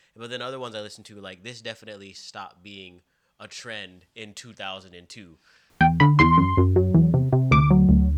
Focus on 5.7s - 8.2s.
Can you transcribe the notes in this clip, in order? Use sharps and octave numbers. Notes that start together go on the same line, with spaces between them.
E2 G5
D3 B5
E2 C6
F#2
F#2
F#3
E2
C3
C3
D2 D6
F#3
D2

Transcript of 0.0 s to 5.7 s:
But then other ones I listen to, like this, definitely stopped being a trend in 2002.